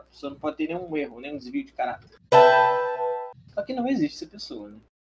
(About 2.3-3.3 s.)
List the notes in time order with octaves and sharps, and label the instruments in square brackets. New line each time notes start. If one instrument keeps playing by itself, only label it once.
[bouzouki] B4 E5 G5 A5